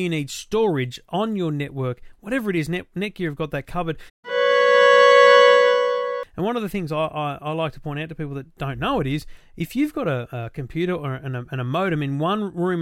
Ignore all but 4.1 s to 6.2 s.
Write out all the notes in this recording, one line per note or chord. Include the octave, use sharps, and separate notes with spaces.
B4 C#5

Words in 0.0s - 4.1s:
you need storage on your network, whatever it is, Net- Netgear have got that covered.